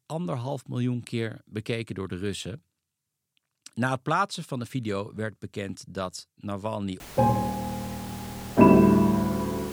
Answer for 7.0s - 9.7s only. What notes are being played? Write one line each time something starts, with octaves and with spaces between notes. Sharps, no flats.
D#1 C5 G#5
A1 D2 G3 E4 B5 E7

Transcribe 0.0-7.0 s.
anderhalf miljoen keer bekeken door de Russen. Na het plaatsen van de video werd bekend dat Navalny